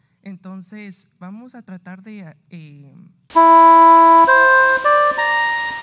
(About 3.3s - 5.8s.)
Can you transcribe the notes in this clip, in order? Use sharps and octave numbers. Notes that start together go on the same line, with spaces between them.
E4
C5
D5
A#5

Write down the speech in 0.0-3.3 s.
Entonces, vamos a tratar de eh,